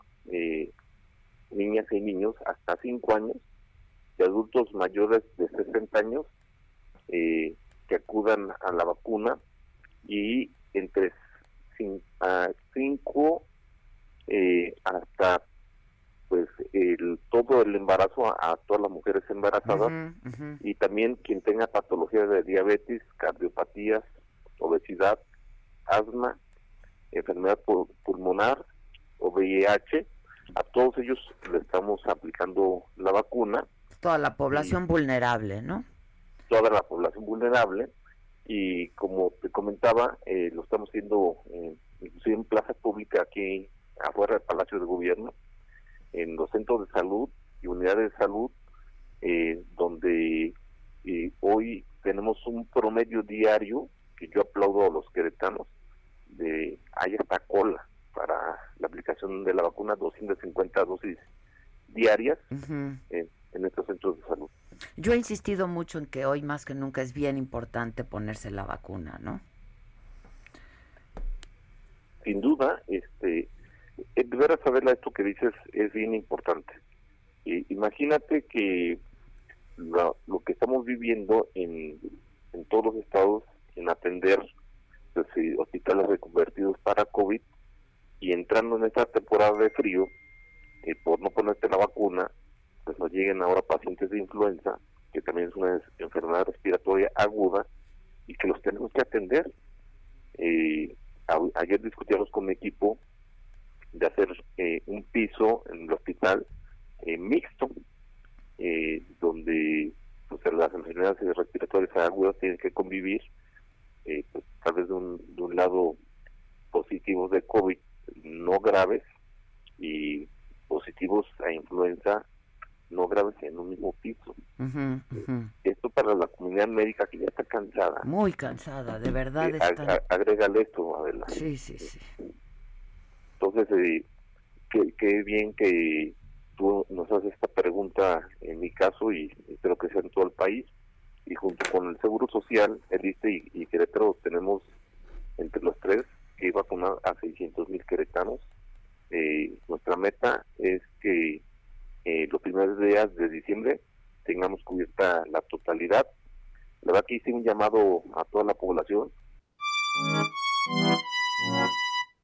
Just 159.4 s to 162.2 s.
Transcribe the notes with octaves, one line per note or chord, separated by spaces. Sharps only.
D6
D#3 G#3 C#4
C#6
E3 G3 B3 C6
B5
A#2 F#3 A#3 C#4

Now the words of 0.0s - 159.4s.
eh, niñas y niños hasta cinco años, de adultos mayores de 60 años, eh, que acudan a la vacuna y entre 5 eh, hasta pues el, todo el embarazo a, todas las mujeres embarazadas y también quien tenga patologías de diabetes, cardiopatías, obesidad, asma, enfermedad pulmonar o VIH, a todos ellos le estamos aplicando la vacuna. Toda la población vulnerable, ¿no? Toda la población vulnerable y como te comentaba, eh, lo estamos haciendo eh, en plaza pública aquí afuera del Palacio de Gobierno en los centros de salud y unidades de salud, eh, donde eh, hoy tenemos un promedio diario, que yo aplaudo a los queretanos, de hay hasta cola para la aplicación de la vacuna, 250 dosis diarias en estos centros de salud. Yo he insistido mucho en que hoy más que nunca es bien importante ponerse la vacuna, ¿no? Sin duda, este, eh, de veras saber esto que dices es bien importante. imagínate que lo, que estamos viviendo en, en todos los estados en atender pues, hospitales reconvertidos para COVID y entrando en esta temporada de frío, eh, por no ponerte la vacuna, pues nos lleguen ahora pacientes de influenza, que también es una enfermedad respiratoria aguda y que los tenemos que atender. Eh, ayer discutíamos con mi equipo de hacer eh, un piso en el hospital eh, mixto, eh, donde pues, las enfermedades respiratorias agudas tienen que convivir, pues, tal vez de un, de un lado positivos de COVID no graves y positivos a influenza no graves en un mismo piso. Esto para la comunidad médica que ya está cansada. Muy cansada, de verdad. agrégale esto, Adela. Sí, sí, sí. Entonces, eh, qué, bien que tú nos haces esta pregunta en mi caso y espero que sea en todo el país. Y junto con el Seguro Social, el ISTE y, y Querétaro tenemos entre los tres que vacunar a 600 mil queretanos. Eh, nuestra meta es que eh, los primeros días de diciembre tengamos cubierta la totalidad. La verdad que hice un llamado a toda la población